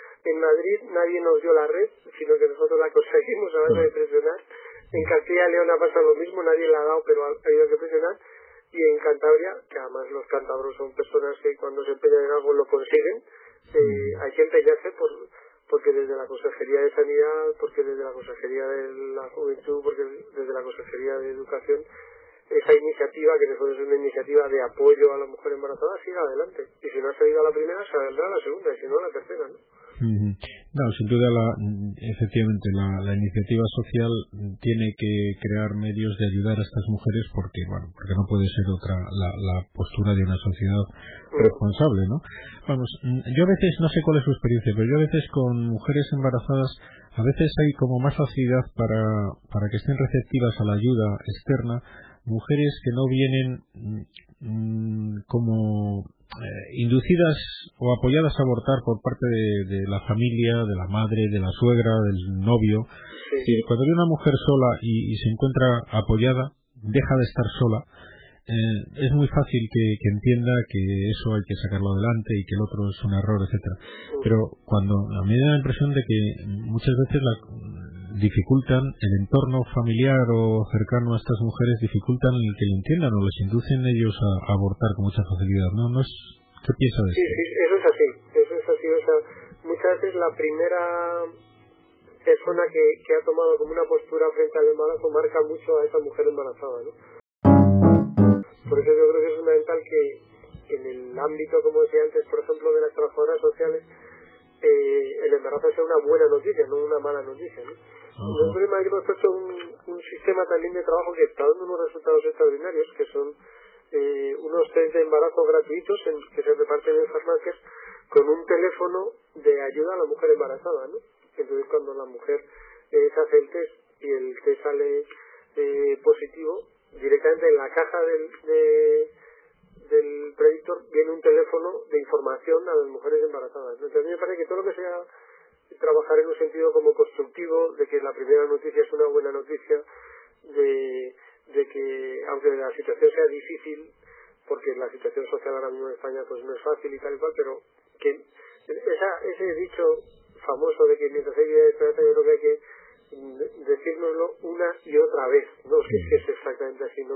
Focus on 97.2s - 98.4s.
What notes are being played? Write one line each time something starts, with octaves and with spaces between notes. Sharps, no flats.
G2 C#3 E3 G#3 C#4
C#3 E3 G#3 C#4
G#2 G3 B3 D4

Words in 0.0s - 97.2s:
en Madrid nadie nos dio la red, sino que nosotros la conseguimos a base de presionar. En Castilla y León ha pasado lo mismo, nadie la ha dado, pero ha habido que presionar. Y en Cantabria, que además los cántabros son personas que cuando se empeñan en algo lo consiguen, eh, hay que empeñarse por porque desde la Consejería de Sanidad, porque desde la Consejería de la Juventud, porque desde la Consejería de Educación, esa iniciativa, que después es una iniciativa de apoyo a la mujer embarazada, siga adelante. Y si no ha salido a la primera, saldrá a la segunda, y si no, a la tercera. ¿no? No, sin duda, la, efectivamente, la, la, iniciativa social tiene que crear medios de ayudar a estas mujeres porque, bueno, porque no puede ser otra la, la postura de una sociedad responsable, ¿no? Vamos, yo a veces, no sé cuál es su experiencia, pero yo a veces con mujeres embarazadas, a veces hay como más facilidad para, para que estén receptivas a la ayuda externa, mujeres que no vienen mmm, como eh, inducidas o apoyadas a abortar por parte de, la familia, de la madre, de la suegra, del novio. cuando ve una mujer sola y, se encuentra apoyada, deja de estar sola, eh, es muy fácil que, entienda que eso hay que sacarlo adelante y que el otro es un error, etcétera. Pero cuando a mí me da la impresión de que muchas veces la, dificultan el entorno familiar o cercano a estas mujeres dificultan el que lo entiendan o les inducen ellos a, abortar con mucha facilidad no no es qué piensa de eso sí, eso es así eso es así o sea muchas veces la primera persona que, que ha tomado como una postura frente al embarazo marca mucho a esa mujer embarazada ¿no?